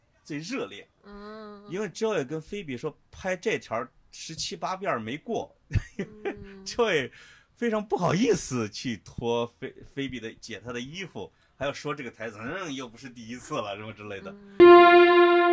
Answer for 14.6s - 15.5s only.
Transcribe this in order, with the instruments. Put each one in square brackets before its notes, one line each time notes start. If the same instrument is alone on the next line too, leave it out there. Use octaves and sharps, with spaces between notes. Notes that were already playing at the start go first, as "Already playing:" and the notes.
Already playing: [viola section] F4